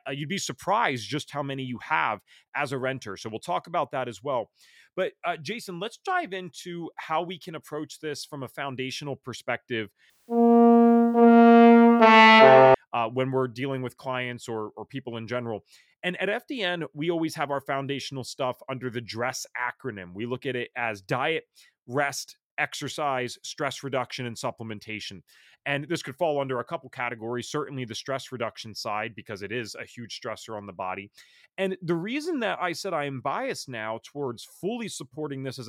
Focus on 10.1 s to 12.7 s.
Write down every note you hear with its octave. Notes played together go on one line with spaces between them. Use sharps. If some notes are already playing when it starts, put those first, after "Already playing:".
A#3
A#3
A3
C3